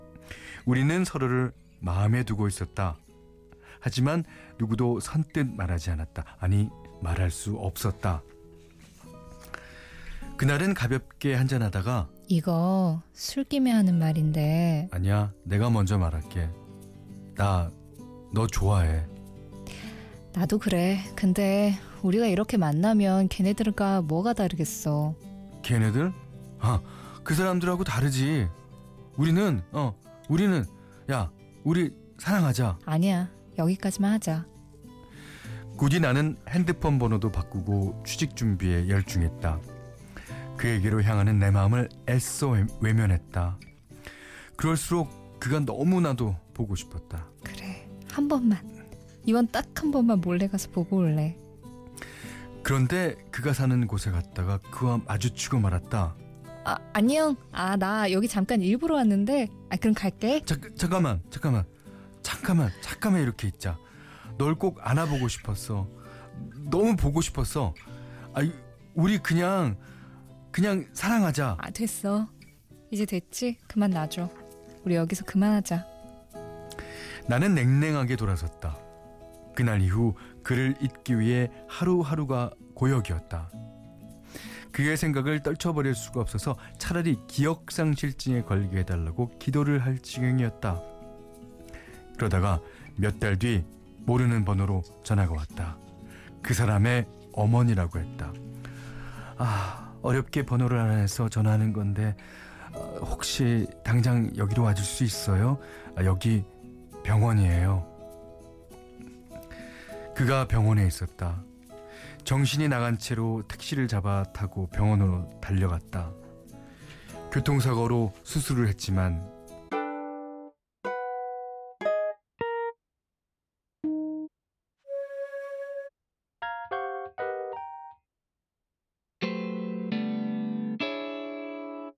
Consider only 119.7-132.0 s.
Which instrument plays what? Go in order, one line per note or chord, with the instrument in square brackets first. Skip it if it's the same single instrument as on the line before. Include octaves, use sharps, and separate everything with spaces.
[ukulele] D4 A4 B4 G5
B4 F#5
G#4 D#5
[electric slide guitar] A#4
[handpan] D#4
[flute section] C#5
[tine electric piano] F5 A#5 F6 G#6
G4 C5 F5 F#5 C#6 G6
G4 A#4 B4 D#5 F#5
G5 A#5
[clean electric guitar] F#3 A3 G4 B4 C5
D3 G3 A3 B3
D4 E4 G#4 C#5